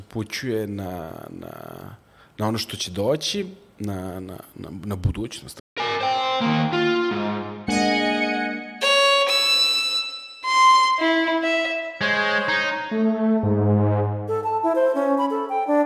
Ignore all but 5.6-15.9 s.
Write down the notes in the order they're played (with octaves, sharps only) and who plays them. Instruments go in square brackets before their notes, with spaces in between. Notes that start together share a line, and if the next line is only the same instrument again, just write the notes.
[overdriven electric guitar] A#4 G#5
C5 G5
D#2 A#3
F4
G#2
[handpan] G#3 A#3 D4 [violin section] D#5 C#7 [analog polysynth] F#5 G#5
[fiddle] C#5
E6
[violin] C6
E4
E5
[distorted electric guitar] G#3 [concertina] C5 C#5
[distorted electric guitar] D#4
[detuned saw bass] A3
G#2
[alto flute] A4
A5
E4
C5
C#4
B5
A4
G5
D4